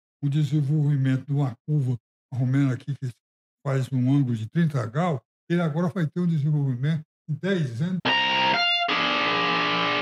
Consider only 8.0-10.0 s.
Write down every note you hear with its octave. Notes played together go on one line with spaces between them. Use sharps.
C2 A#5
F5
D4 G#4